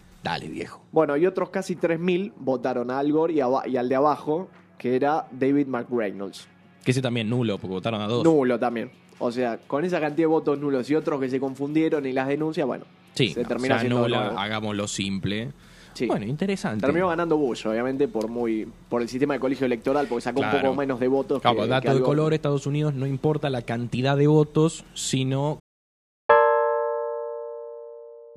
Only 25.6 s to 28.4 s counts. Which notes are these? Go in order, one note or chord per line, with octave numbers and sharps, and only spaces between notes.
A#4 D5 A5 C6 E6 G#6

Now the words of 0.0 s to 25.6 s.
dale viejo. Bueno, y otros casi 3.000 votaron a Al Gore y, aba- y al de abajo, que era David McReynolds. Que ese también nulo, porque votaron a dos. Nulo también. O sea, con esa cantidad de votos nulos y otros que se confundieron y las denuncias, bueno, sí, se no, termina o sea, nula, hagámoslo simple. Sí. Bueno, interesante. Terminó ganando Bush, obviamente, por muy por el sistema de colegio electoral, porque sacó Claro. un poco menos de votos. Claro, que- que dato de color, Estados Unidos no importa la cantidad de votos, sino